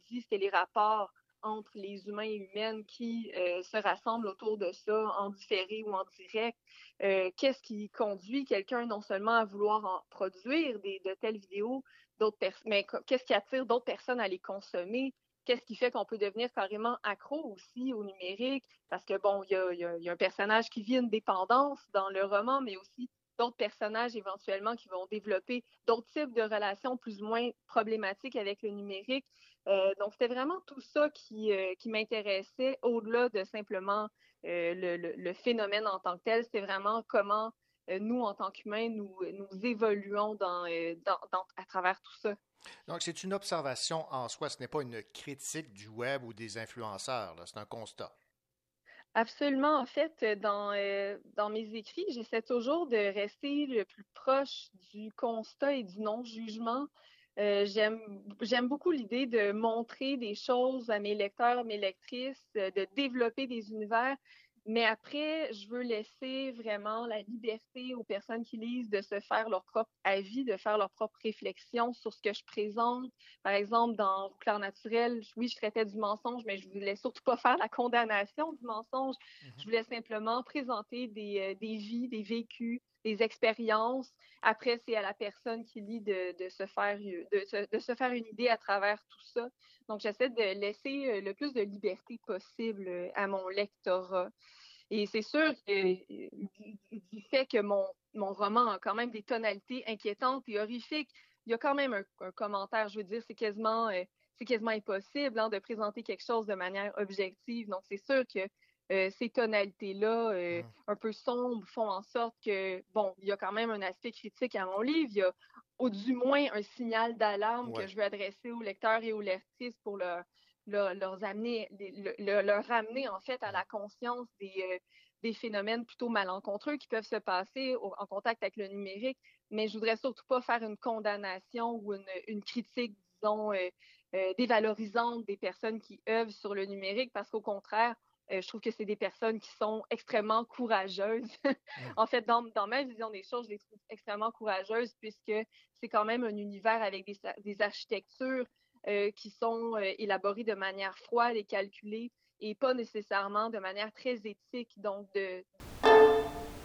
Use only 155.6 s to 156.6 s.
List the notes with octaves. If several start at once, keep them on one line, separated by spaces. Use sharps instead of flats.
D4 A4 F5